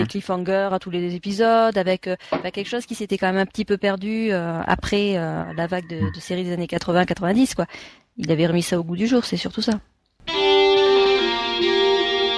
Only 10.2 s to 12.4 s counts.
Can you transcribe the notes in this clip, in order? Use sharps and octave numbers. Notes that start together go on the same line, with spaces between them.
E4
D4 G4
D4
C4
A#3
C4
A#3 F4
A#3 G4
F4
G4
G4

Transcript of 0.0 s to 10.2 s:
des cliffhangers à tous les épisodes avec euh, bah, quelque chose qui s'était quand même un petit peu perdu euh, après euh, la vague de, de séries des années 80-90 quoi il avait remis ça au goût du jour c'est surtout ça